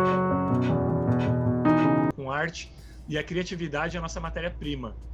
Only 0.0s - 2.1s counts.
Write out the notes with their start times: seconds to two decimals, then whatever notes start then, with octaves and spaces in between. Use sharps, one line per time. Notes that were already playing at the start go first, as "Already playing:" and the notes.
Already playing: F#1 F#3 F#4
0.12 F#3
0.31 F#2
0.50 B2
0.70 E2
0.88 E2
1.07 B2
1.27 B2
1.46 B2
1.65 E3 D#4
1.84 C#3